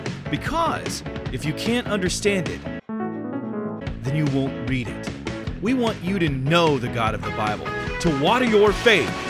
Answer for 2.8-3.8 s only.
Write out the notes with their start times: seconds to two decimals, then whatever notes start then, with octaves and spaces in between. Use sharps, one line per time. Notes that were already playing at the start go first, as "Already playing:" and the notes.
2.89 A3
3.00 A2 F#4
3.03 E3
3.16 D4
3.24 B3
3.32 B2 C#4
3.43 A3
3.53 G#3
3.64 A2 E3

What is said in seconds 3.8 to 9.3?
then you won't read it. We want you to know the God of the Bible, to water your faith